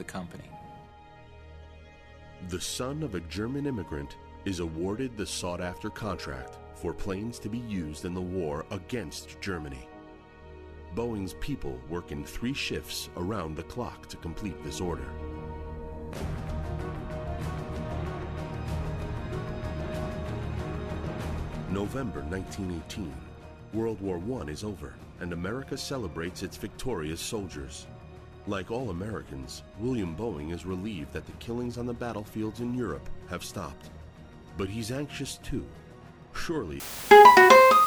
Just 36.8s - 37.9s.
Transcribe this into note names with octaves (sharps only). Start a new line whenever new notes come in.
G#4
B5
F#4
C5
D#6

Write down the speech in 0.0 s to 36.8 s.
company. The son of a German immigrant is awarded the sought after contract for planes to be used in the war against Germany. Boeing's people work in three shifts around the clock to complete this order. November 1918. World War I is over, and America celebrates its victorious soldiers. Like all Americans, William Boeing is relieved that the killings on the battlefields in Europe have stopped. But he's anxious too. Surely